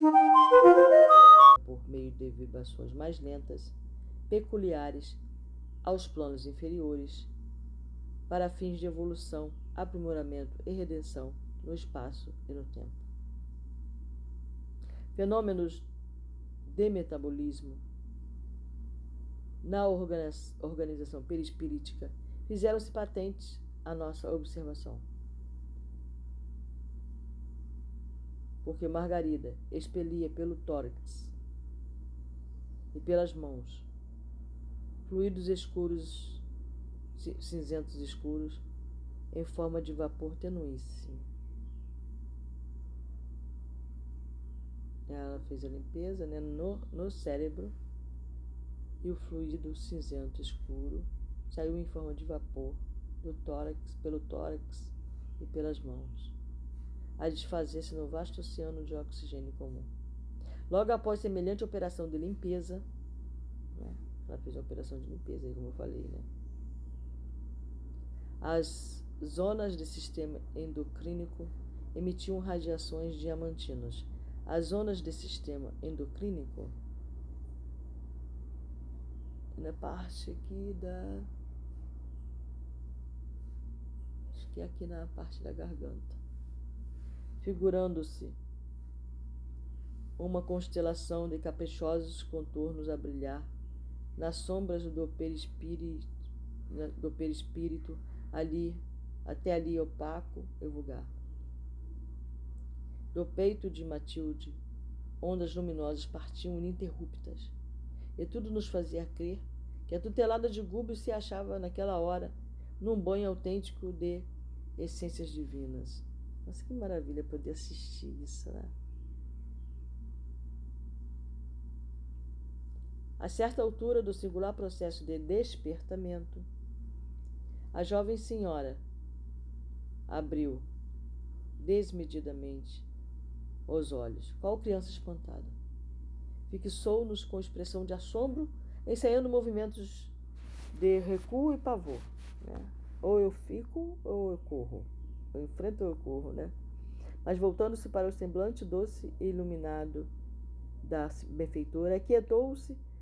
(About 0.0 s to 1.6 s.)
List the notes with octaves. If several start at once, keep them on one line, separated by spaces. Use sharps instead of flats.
D#4
G5
C6
B4
F4
C5
D#5
D#6
C#6